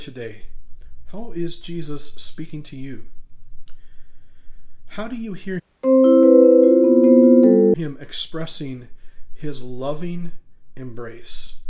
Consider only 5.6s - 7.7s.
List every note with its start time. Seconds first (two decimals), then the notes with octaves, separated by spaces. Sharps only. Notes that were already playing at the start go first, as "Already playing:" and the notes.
5.83 C4 C5
6.04 E4
6.23 E4 B4
6.43 C4
6.63 F4 C5
6.84 B3
7.04 B3 C5
7.23 F4
7.43 G3 A4